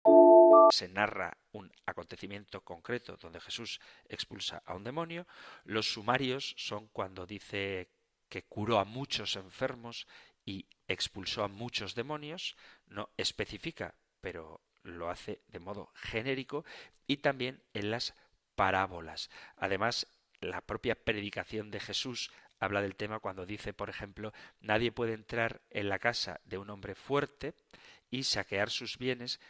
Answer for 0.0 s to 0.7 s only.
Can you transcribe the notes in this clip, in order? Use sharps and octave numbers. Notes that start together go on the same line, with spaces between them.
D4 F4 A4 E5 A5
A4 E5 A5 D6